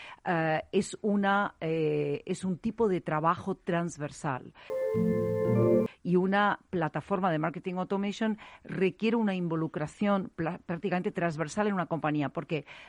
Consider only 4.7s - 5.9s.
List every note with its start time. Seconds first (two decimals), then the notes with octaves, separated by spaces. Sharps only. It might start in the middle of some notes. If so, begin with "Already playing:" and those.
Already playing: A4 C5
4.94 A2 F3 A3
5.45 A#2 G3 A#3 F4 A4
5.55 D5
5.62 A4 C5